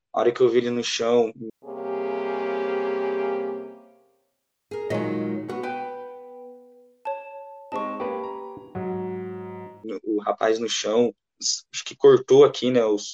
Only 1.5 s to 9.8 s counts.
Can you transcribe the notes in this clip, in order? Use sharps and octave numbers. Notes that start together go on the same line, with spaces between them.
C3 G3 A#3 C#4 G4 G#4
G#4 A#4
A#2 D#3 F#3 G#3 D#5
B3 F#4
B4 G5
C#5 A5
G#3 C4 D#4 A5 C#6
A#3 C#4 G4 B4 C#5
A#5
G#2 F#3